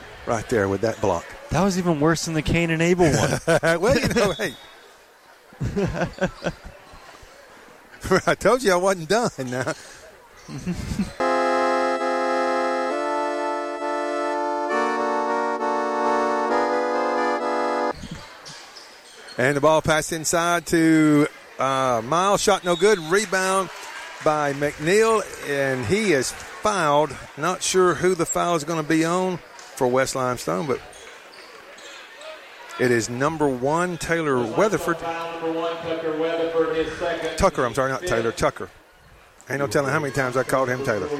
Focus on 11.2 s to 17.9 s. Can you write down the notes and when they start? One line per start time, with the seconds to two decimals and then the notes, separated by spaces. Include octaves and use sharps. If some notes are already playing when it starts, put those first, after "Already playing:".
Already playing: C4 F4 G#4 E5
11.99 C4 F4 G#4
12.89 D4 F4 A4
13.79 D4 F4 A4
14.69 A#3 D4 F#4 A4 D5
14.99 A4
15.29 A#4
15.59 A#3 D4 F#4 A4
16.04 A4
16.49 B3 D4 F4 G#4 A#4
16.72 B4
16.94 C5
17.17 D5
17.39 B3 D4 F4 G#4 E5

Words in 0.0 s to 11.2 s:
right there with that block. That was even worse than the Kane and Abel one. well, you know, hey. I told you I wasn't done now.